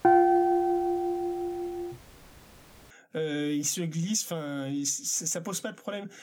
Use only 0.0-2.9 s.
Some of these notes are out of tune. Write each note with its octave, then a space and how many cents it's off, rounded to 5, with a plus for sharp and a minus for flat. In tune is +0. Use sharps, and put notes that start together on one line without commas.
F4 +0 G5 -30